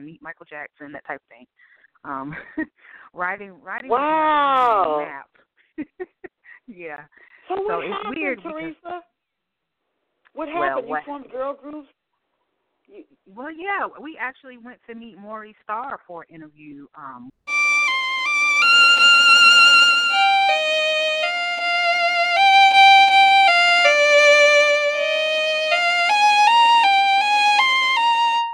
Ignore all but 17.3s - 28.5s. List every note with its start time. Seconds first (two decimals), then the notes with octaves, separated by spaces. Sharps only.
17.50 D6
17.88 C6
18.25 D6
18.62 F6
19.00 F6
20.12 G5
20.50 D#5
21.24 F5
21.61 F5
22.36 G5
22.74 G5
23.11 G5
23.48 F5
23.85 D5
24.98 D#5
25.72 F5
26.09 G#5
26.47 A#5
26.84 G5
27.21 G#5
27.59 C6
27.97 A#5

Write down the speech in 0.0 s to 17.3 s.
meet Michael Jackson, that type of thing. Um writing writing Wow. was not on the map. yeah. So what So it's happened, weird because- Teresa? What Well, happened? what- You formed girl groups? You, Well, yeah, we actually went to meet Maurice Starr for an interview um,